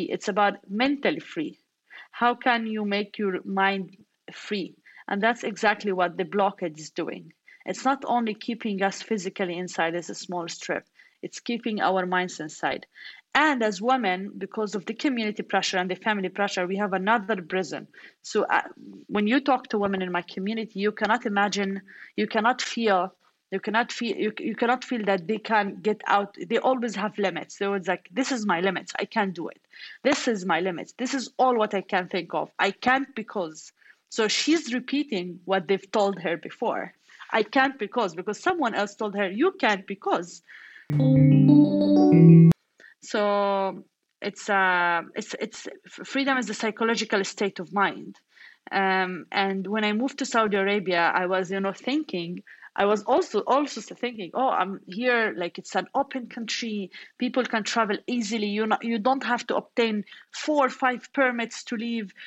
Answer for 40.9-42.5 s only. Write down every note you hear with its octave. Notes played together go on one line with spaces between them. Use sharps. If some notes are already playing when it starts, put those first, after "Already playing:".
Already playing: D3
C4
D3
G3
D4
D4
D4
F#4
E3
E3